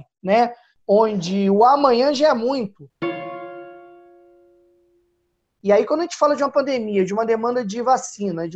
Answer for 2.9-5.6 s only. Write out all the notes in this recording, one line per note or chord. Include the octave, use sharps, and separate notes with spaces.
F4 C#5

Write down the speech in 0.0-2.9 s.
né? Onde o amanhã já é muito.